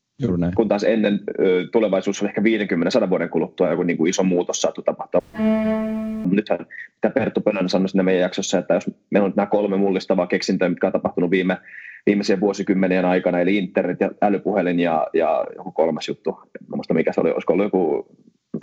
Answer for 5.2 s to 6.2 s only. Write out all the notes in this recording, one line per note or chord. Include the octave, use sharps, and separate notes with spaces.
A3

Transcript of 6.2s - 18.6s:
Mutta nythän, mitä Perttu Pönönen sanoi siinä meidän jaksossa, että jos meillä on nämä kolme mullistavaa keksintöä, mitkä on tapahtunut viime, viimeisen vuosikymmenien aikana, eli internet ja älypuhelin ja, ja joku kolmas juttu, en muista mikä se oli, olisiko ollut joku